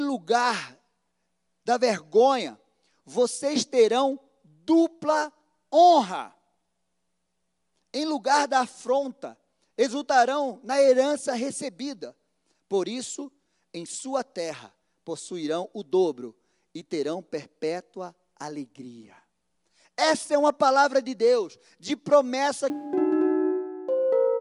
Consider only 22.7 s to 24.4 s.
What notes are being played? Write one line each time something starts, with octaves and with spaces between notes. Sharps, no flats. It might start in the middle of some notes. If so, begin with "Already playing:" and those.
Already playing: D4
F#4
D#4
D#4
F#4
C5
A#4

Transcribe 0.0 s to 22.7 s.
lugar da vergonha, vocês terão dupla honra em lugar da afronta, exultarão na herança recebida. Por isso, em sua terra possuirão o dobro e terão perpétua alegria. Essa é uma palavra de Deus, de promessa